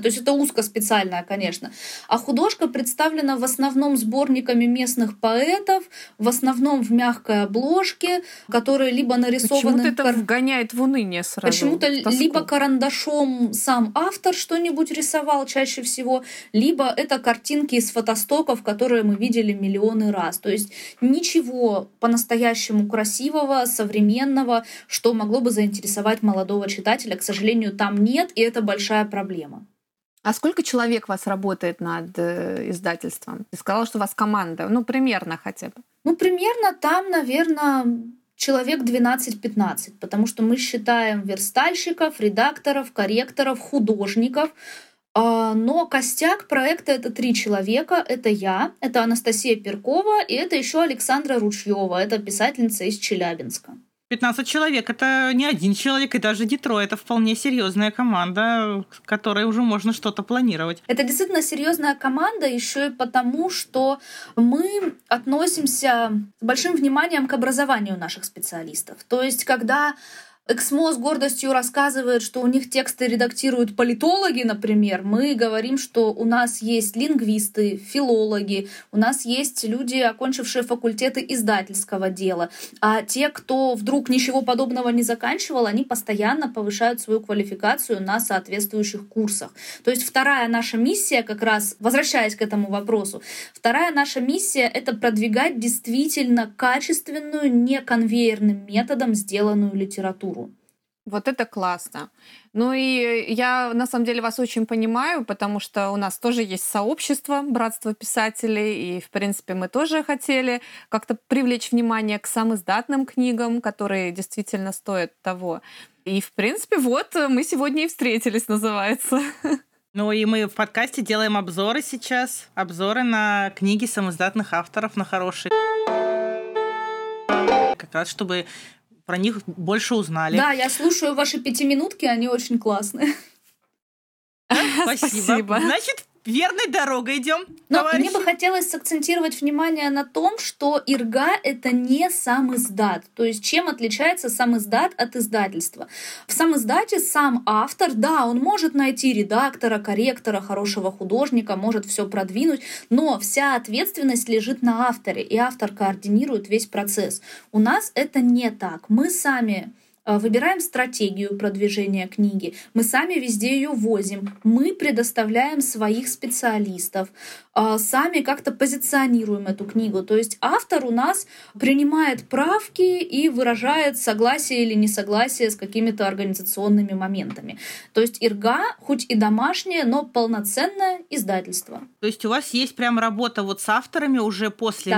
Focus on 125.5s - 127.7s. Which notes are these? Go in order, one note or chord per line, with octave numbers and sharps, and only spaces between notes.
A4
F#3 A3
A4
G#3 D4 F#4
C4 A#4 G5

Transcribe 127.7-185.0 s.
как раз чтобы про них больше узнали. Да, я слушаю ваши пятиминутки, они очень классные. Спасибо. Спасибо. Значит, верной дорогой идем. Но товарищи. мне бы хотелось сакцентировать внимание на том, что Ирга— это не сам издат. То есть чем отличается сам издат от издательства? В сам издате сам автор, да, он может найти редактора, корректора, хорошего художника, может все продвинуть, но вся ответственность лежит на авторе, и автор координирует весь процесс. У нас это не так. Мы сами выбираем стратегию продвижения книги, мы сами везде ее возим, мы предоставляем своих специалистов, э, сами как-то позиционируем эту книгу. То есть автор у нас принимает правки и выражает согласие или несогласие с какими-то организационными моментами. То есть Ирга, хоть и домашнее, но полноценное издательство. То есть у вас есть прям работа вот с авторами уже после да.